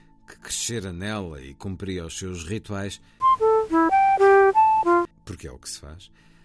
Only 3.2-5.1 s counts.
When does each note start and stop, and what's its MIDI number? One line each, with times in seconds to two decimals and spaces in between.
3.21 3.34 84
3.40 3.59 69
3.71 3.88 64
3.91 4.18 79
4.19 4.50 67
4.55 4.84 81
4.84 5.00 65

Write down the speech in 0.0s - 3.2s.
que crescera nela e cumpria os seus rituais,